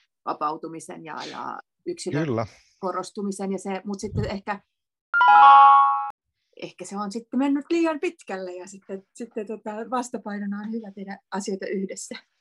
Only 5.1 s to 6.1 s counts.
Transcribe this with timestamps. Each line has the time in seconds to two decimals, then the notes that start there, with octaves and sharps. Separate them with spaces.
5.14 F6
5.21 B5
5.28 G#5
5.35 E6
5.42 C#6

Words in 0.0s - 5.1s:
vapautumisen ja, ja yksilön Kyllä. korostumisen, ja se, mutta sitten ehkä,